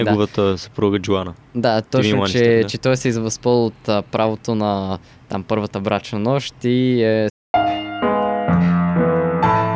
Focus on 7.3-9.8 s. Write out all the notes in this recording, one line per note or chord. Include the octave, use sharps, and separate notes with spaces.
G#2 F5
G#3 B3
F2
E3 B3
A2 A5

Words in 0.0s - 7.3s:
неговата съпруга Джоана. Да, точно, Ланистър, че, да. че той се е възползвал от а, правото на там първата брачна нощ и е